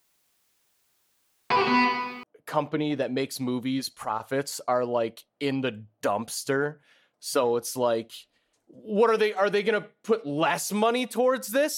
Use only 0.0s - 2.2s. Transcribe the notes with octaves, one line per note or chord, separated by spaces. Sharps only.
B4
G4
F#4
B3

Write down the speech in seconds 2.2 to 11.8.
company that makes movies profits are like in the dumpster. So it's like, what are they? Are they going to put less money towards this?